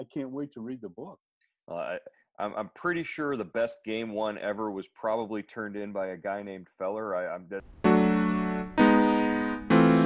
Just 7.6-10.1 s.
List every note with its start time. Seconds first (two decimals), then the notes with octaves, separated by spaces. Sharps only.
7.84 F#3 A3 D4 F#4
8.78 G#3 B3 D#4
9.70 E3 A3 C4 F4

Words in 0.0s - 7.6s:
can't wait to read the book. Uh, I, I'm, I'm pretty sure the best game one ever was probably turned in by a guy named Feller. I, I'm